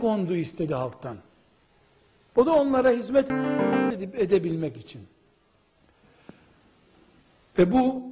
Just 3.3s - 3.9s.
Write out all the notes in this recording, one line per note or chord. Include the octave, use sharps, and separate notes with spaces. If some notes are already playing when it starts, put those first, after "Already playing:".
Already playing: D3 C4
D4
G3 A#3
C4